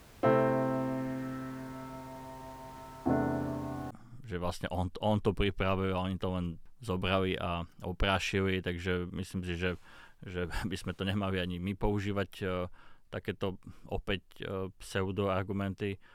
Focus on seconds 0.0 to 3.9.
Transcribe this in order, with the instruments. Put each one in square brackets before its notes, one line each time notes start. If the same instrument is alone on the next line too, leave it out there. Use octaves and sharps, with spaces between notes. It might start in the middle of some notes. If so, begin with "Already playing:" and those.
[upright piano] C3 A3 C4 E4
E2 C3 A3 D4